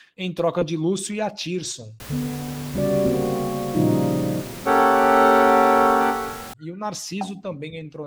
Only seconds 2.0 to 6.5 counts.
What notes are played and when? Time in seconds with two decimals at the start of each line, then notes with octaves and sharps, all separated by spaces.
2.10 D3 B3
2.74 C#3 G3 F#4 D5
3.05 A#3 C4 F#4
3.74 A#2 C#3 F3 G3 D#4 F4
4.66 A#3 C#4 G4 A4 C#5 F#5